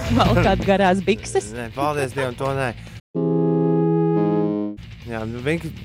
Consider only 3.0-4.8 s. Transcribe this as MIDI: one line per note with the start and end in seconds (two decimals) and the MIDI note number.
3.16 3.87 48
3.16 4.50 52
3.16 4.72 68
4.16 4.71 44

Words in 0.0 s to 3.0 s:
Vēl kāda garās bikses. nē, paldies Dievam, to nē.